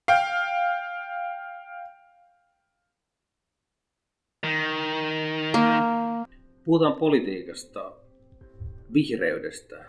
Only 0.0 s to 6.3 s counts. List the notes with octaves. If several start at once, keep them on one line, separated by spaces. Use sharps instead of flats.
F5 G5
D#3
A#3